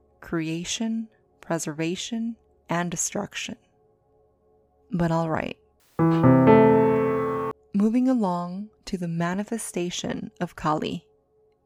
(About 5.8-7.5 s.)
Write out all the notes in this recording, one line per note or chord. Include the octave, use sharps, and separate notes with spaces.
E3
C3
A3